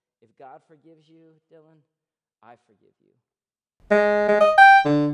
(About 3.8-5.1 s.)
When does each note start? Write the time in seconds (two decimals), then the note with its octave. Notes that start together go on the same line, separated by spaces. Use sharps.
3.91 G#3
4.28 G#3
4.40 D#5
4.58 G5
4.85 D3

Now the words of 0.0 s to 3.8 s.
If God forgives you, Dylann, I forgive you.